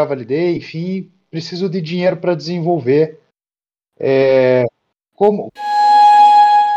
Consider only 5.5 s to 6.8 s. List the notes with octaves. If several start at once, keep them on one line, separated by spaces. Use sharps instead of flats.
G#5